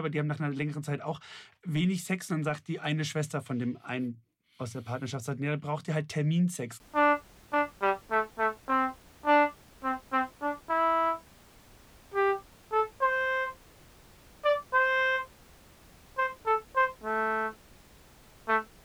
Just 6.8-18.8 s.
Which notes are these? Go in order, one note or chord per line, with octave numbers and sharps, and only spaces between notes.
D4
D4
G3
A3
A3
C4
D4
C4
C4
D4
E4
G4
A4
C5
D5
C5
C5
A4
C5
A3
A3